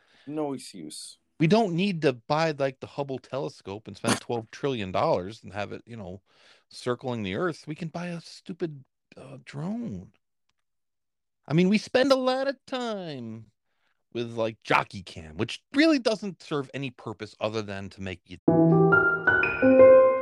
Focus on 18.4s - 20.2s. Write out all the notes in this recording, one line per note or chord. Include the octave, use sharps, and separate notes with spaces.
E3
G4
F6
F#6
D#7
C4
C5